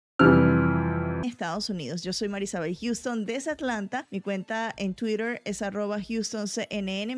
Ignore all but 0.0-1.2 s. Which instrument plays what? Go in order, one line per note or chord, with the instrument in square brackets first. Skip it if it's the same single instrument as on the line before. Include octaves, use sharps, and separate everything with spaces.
[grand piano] F2 C3 E3 G3 F6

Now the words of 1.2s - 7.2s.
Estados Unidos. Yo soy Marisabel Houston desde Atlanta. Mi cuenta en Twitter es arroba HoustonCNN.